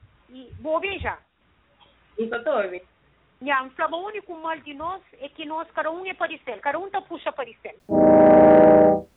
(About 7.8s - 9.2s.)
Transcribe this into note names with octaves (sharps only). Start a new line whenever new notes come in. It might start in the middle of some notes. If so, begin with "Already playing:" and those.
E2 A2 G3 B3 D#4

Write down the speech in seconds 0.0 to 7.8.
e, vou ver já. Nunca estou ouvindo. Yeah, o único mal de nós é que nós, cada um é para cada um está puxa para